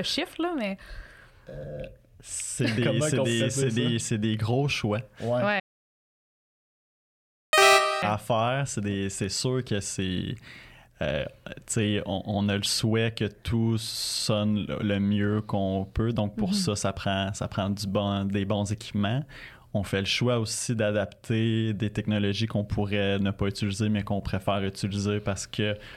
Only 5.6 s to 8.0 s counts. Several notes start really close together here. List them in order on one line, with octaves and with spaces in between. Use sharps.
D#5 G4 E5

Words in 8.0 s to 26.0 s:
À faire. C'est, des, c'est sûr que c'est. euh, tu sais, on, on a le souhait que tout sonne le le mieux qu'on peut. Donc, pour ça, ça prend, ça prend du bon, des bons équipements. On fait le choix aussi d'adapter des technologies qu'on pourrait ne pas utiliser, mais qu'on préfère utiliser parce que